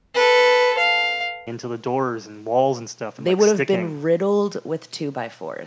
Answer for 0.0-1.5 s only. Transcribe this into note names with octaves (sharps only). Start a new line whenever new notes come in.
A4 B4
F5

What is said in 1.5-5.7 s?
into the doors and walls and stuff. And, They like, would have sticking. been riddled with two by fours.